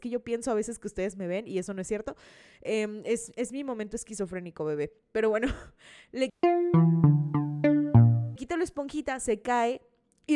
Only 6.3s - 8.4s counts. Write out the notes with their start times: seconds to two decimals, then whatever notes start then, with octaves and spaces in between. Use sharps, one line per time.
6.43 F4
6.74 E3
7.04 D3
7.34 D3
7.64 D4
7.94 A#2